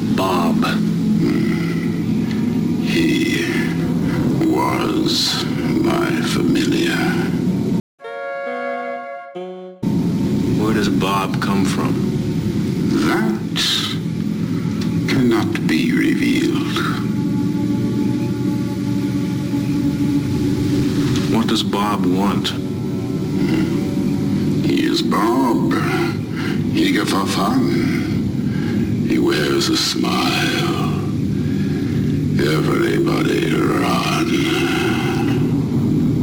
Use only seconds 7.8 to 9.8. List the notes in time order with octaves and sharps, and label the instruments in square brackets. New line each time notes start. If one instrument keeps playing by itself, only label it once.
[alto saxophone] A#4 [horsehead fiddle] C#5 F5
[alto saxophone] B3
F#3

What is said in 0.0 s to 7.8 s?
Bob. He was my familiar.